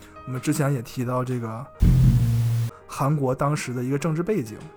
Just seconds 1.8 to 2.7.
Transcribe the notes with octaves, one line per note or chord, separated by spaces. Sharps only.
D#2 C3
A#2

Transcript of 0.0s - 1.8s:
我们之前也提到这个